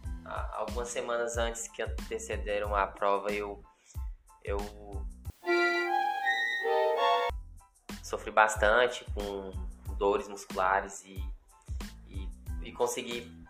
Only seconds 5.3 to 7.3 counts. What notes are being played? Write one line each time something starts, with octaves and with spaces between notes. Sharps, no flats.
F4 A5 F6 B6 D7
G5 G#5
A#6 B6
G4 A4 A#4 D#5
B4 C#5 F5 A5 A#5 C#6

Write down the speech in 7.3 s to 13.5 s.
sofri bastante com dores musculares e, e, e consegui